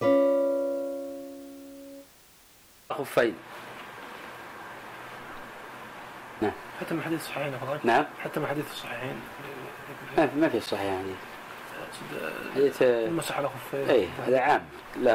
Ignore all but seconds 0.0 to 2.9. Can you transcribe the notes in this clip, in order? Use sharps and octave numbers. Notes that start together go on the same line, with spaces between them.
C#4 F4 B4 D5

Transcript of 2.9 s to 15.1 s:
الخفين نعم. حتى من حديث الصحيحين نعم. حتى من حديث الصحيحين ما في الصحيح حديث حديث المسح على خفين. اي هذا عام. لا